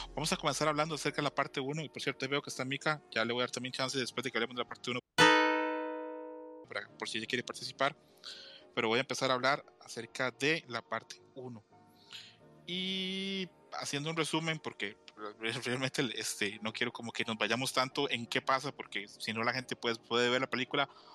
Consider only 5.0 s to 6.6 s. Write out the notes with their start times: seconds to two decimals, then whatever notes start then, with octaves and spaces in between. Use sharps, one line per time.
5.18 D#4 A4 B4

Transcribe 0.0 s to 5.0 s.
Vamos a comenzar hablando acerca de la parte 1. Y por cierto, veo que está Mika. Ya le voy a dar también chance después de que hablemos de la parte 1